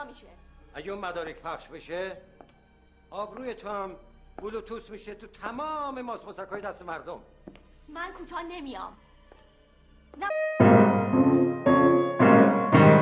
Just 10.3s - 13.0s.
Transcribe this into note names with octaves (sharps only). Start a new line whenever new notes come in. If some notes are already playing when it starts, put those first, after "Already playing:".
Already playing: D#5
G#1 G#2 G3 A#3
F2 C#3 F3 C4
F2 C#3 F3 C#5
G#1 G#2 G3 A#3 C#4
G#2 D#3 G3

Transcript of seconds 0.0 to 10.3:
میشه. اگه اون مدارک پخش بشه آبروی تو هم بلوتوس میشه تو تمام ماسماسک های دست مردم. من کوتاه نمیام. نه